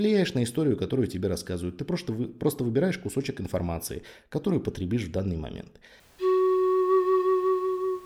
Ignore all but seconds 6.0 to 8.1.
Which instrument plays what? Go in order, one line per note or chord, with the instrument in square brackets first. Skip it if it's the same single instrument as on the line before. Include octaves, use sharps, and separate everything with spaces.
[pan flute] F#4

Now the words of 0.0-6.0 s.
влияешь на историю, которую тебе рассказывают, ты просто, просто выбираешь кусочек информации, которую потребишь в данный момент.